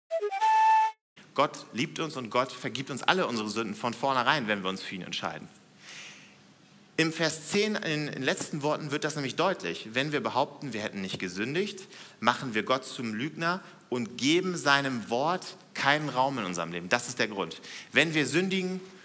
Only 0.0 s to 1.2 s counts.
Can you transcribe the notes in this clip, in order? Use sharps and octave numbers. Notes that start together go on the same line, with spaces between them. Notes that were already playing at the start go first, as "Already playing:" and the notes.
E5
G#4
G5
A5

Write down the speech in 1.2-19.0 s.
Gott liebt uns und Gott vergibt uns alle unsere Sünden von vornherein, wenn wir uns für ihn entscheiden. Im Vers 10, in den letzten Worten, wird das nämlich deutlich. Wenn wir behaupten, wir hätten nicht gesündigt, machen wir Gott zum Lügner und geben seinem Wort keinen Raum in unserem Leben. Das ist der Grund. Wenn wir sündigen,